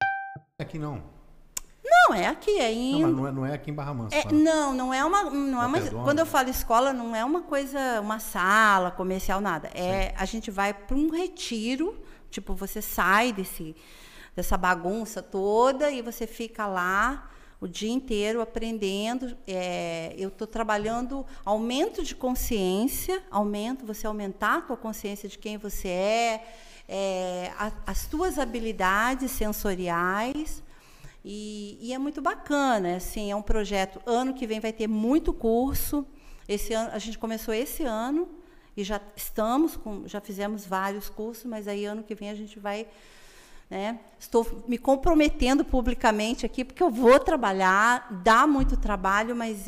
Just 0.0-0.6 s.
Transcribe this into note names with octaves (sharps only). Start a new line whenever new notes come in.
G5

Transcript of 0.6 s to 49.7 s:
é aqui não. Não, é aqui, é Não, indo. mas não é, não é aqui em Barra Mansa. É, tá? não, não é uma, não é uma. Quando eu falo escola, não é uma coisa, uma sala comercial, nada. É, a gente vai para um retiro, tipo você sai desse, dessa bagunça toda e você fica lá o dia inteiro aprendendo. É, eu estou trabalhando aumento de consciência, aumento, você aumentar a tua consciência de quem você é, é, a- as tuas habilidades sensoriais. E, e é muito bacana, assim, é um projeto. Ano que vem vai ter muito curso. Esse ano a gente começou esse ano e já estamos com, já fizemos vários cursos, mas aí ano que vem a gente vai, né? Estou me comprometendo publicamente aqui porque eu vou trabalhar, dá muito trabalho, mas